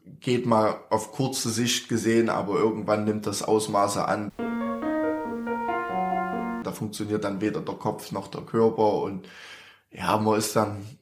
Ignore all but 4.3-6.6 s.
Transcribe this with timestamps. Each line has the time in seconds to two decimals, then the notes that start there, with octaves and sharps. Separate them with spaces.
4.39 A#3
4.61 C#5
4.82 D#4
5.03 A#4
5.25 A#3
5.47 A#4
5.68 F4
5.89 F#3
6.11 F4
6.33 A#3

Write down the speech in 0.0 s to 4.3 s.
geht mal auf kurze Sicht gesehen, aber irgendwann nimmt das Ausmaße an.